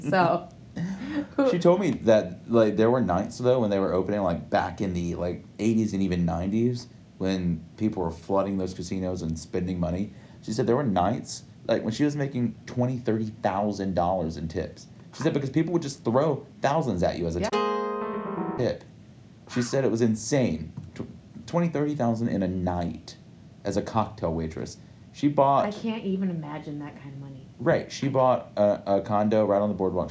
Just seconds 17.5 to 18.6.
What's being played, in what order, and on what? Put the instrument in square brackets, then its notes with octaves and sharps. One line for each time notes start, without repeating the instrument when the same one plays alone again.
[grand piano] G#3 A#3 [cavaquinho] G#4 C5 D#5
[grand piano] A3
G#3
G3
E3 F#3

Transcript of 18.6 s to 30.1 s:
tip. She said it was insane. Tw- 20, 30,000 in a night as a cocktail waitress. She bought I can't even imagine that kind of money. Right. She bought a, a condo right on the boardwalk.